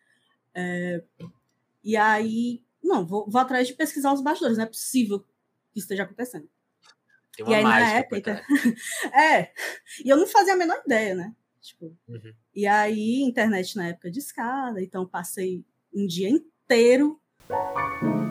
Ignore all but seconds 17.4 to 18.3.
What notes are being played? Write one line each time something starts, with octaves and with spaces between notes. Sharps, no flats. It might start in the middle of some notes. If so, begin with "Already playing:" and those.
B4 C#5 F#5 A5 A#5
C#6 D6 F#6 A6 C#7
D3 F3 G#3 A3 D#4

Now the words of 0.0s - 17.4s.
É, e aí, não, vou, vou atrás de pesquisar os bastidores, não é possível que isso esteja acontecendo. Tem uma e aí, na época. é, e eu não fazia a menor ideia, né? Tipo, uhum. E aí, internet na época de escada, então passei um dia inteiro